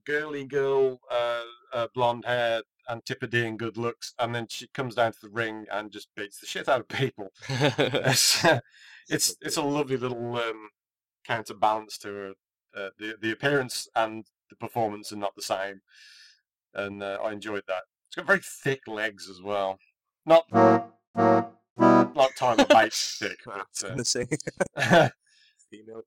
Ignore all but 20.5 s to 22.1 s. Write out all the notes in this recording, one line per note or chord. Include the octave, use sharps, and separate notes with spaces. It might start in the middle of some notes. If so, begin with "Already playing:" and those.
A2 F#3 A#3
A2 F#3 A#3
B2 G3 B3 E4